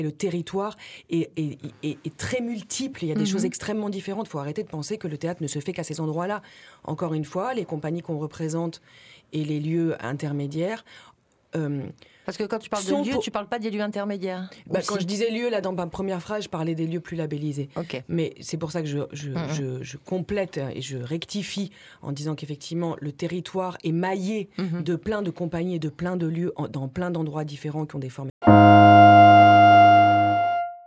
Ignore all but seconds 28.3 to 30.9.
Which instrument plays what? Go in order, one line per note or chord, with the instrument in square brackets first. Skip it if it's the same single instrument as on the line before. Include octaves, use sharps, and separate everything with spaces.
[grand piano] G#2 [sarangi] F5